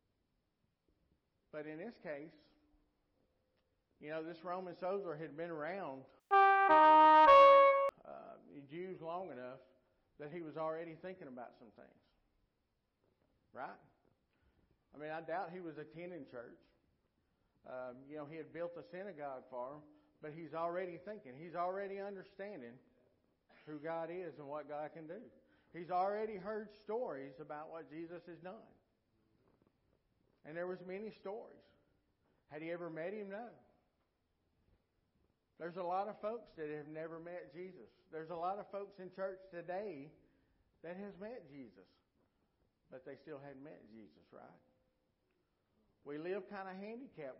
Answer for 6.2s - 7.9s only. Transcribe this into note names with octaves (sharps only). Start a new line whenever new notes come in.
G4
D#4
C#5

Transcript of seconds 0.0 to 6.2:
But in this case, you know, this Roman soldier had been around